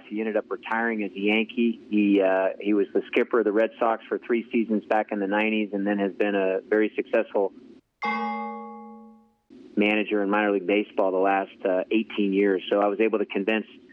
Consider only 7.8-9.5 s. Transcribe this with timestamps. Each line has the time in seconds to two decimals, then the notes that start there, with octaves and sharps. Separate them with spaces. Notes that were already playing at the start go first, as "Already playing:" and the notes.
8.02 A3 A#4 G#5 C#6 C7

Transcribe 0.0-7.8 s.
He ended up retiring as a Yankee. He uh, he was the skipper of the Red Sox for three seasons back in the '90s, and then has been a very successful